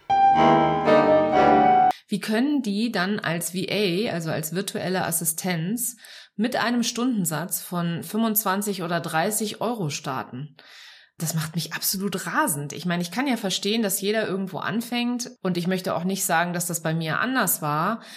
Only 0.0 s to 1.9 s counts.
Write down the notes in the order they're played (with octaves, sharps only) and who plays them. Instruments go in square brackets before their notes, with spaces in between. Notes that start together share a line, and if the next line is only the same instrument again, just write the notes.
[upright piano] G5
[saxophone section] D#2 D#3 G#3 B3 E4
G2 D3 G3 A#3 D#4
[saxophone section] D2 C#3 E3 G3 [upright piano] F#5
[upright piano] G5
F#5